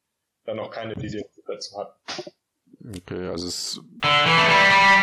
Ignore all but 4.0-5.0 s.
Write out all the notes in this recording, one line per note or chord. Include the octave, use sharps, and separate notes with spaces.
D3
E3
A3
G3
G3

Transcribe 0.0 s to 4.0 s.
dann noch keine, die den dazu hatten. Okay, also es